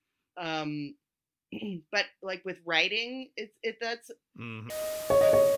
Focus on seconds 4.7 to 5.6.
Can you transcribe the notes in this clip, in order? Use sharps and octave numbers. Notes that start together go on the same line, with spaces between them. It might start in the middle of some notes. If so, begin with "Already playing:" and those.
Already playing: D#5
C#5
D#5
C#5